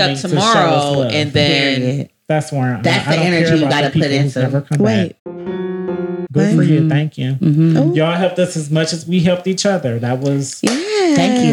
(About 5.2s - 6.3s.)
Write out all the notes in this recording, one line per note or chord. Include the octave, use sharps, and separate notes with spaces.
F3
F#3
F3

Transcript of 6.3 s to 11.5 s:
Good for wait. you. Thank you. Mm-hmm. Y'all helped us as much as we helped each other. That was Yes. Thank you.